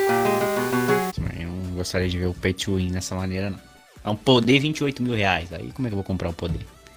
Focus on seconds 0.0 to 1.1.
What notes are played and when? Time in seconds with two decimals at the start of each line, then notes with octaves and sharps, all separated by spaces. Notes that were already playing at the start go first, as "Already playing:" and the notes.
Already playing: G4
0.09 A#2
0.25 G#3
0.41 G#3
0.56 B2
0.72 B2
0.88 F#3 G#4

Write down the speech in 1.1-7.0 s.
Também eu não gostaria de ver o pay to win dessa maneira, não. É um poder 28 mil reais. Aí como é que eu vou comprar o poder?